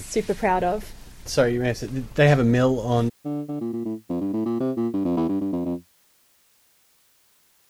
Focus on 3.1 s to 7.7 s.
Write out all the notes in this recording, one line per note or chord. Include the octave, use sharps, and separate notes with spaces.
D3
D3
A#2
A#2
A2
F2
G2
A2
A#2
C3
A#2
G2
F2
E2
G2
G2
F2
F2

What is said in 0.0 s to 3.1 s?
super proud of. Sorry, you may have said they have a mill on.